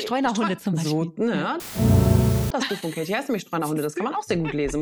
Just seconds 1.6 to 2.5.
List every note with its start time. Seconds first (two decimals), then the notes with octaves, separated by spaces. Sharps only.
1.74 G1 C#2 F#2 B2 A3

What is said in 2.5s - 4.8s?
das Buch von Katie heißt nämlich Streunerhunde. Das kann man auch sehr gut lesen,